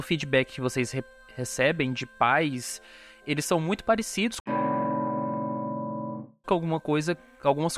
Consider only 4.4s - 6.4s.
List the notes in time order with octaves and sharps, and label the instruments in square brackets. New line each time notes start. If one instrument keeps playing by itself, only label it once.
[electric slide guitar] A2 C3 D#3 [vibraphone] C#5 D5 B5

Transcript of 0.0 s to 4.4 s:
feedback que vocês re recebem de pais eles são muito parecidos